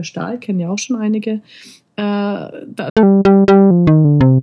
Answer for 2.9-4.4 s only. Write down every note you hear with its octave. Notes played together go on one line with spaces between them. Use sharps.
A3
G3
G3
G3
F3
D#3
D3
C3